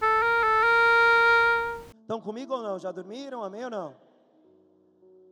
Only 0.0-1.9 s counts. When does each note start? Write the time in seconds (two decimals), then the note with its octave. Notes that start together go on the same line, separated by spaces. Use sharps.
0.02 A4
0.22 A#4
0.43 A4
0.63 A#4